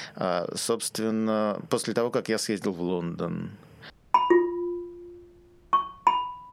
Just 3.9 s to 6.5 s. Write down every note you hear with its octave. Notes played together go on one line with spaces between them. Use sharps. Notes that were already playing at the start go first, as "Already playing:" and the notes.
B5
F4
C#6
B5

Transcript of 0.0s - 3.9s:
Собственно, после того, как я съездил в Лондон,